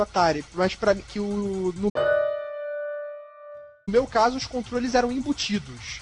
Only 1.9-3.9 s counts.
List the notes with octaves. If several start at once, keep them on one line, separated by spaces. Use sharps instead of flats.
D5 D#5 F#6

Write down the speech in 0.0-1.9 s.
Atari. Mas para mim, que o, no